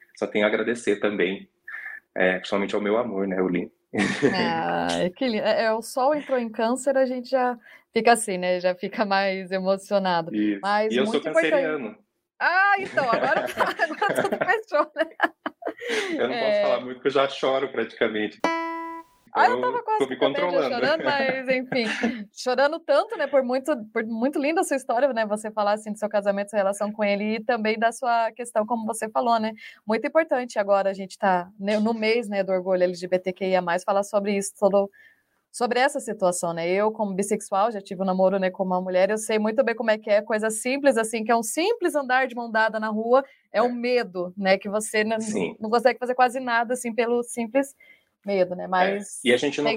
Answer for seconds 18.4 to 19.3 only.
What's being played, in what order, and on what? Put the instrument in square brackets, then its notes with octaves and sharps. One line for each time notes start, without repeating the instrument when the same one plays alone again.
[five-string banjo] E4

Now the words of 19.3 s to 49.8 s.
Então ah, eu tava quase me controlando. chorando, mas enfim, chorando tanto, né? Por muito, por muito linda a sua história, né? Você falar assim do seu casamento, sua relação com ele e também da sua questão, como você falou, né? Muito importante agora a gente tá no mês, né, do orgulho LGBTQIA+, falar sobre isso, todo sobre essa situação, né? Eu, como bissexual, já tive um namoro né, com uma mulher, eu sei muito bem como é que é, coisa simples, assim, que é um simples andar de mão dada na rua, é o um medo, né? Que você não, não, consegue fazer quase nada, assim, pelo simples medo, né? Mas... É. E a gente não tem...